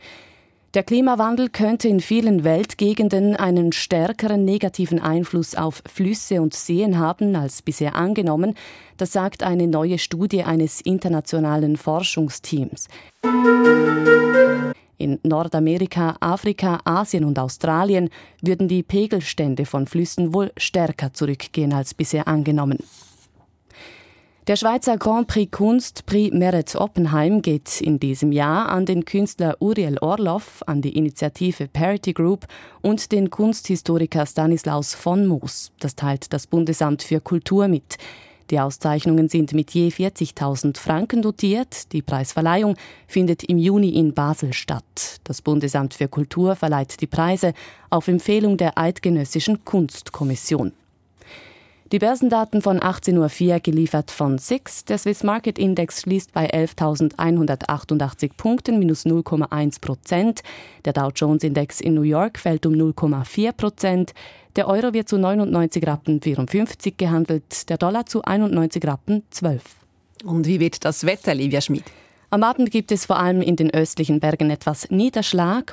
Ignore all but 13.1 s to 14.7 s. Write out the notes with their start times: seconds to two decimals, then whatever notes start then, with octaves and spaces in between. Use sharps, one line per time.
13.23 B3 A4
13.44 A#4
13.64 D#3 A#4
13.85 A4
14.05 B3 A#4
14.33 C5
14.46 D3